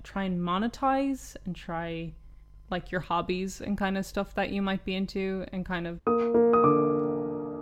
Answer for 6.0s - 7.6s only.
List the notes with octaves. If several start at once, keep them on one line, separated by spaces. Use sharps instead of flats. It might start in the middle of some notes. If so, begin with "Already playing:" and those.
A#3 D#6
A#3
D#6
D3 D6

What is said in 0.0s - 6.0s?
try and monetize and try like your hobbies and kind of stuff that you might be into and kind of